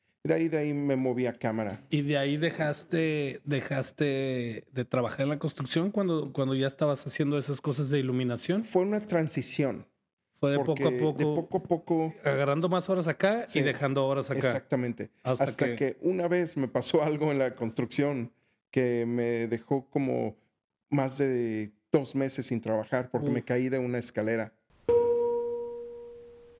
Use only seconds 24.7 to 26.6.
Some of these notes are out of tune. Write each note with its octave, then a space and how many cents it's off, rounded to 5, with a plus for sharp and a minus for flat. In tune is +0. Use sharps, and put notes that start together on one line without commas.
A#4 +35